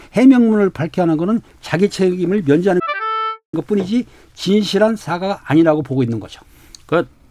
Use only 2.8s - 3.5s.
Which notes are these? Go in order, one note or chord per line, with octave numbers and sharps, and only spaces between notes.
E5
D5
G4
A4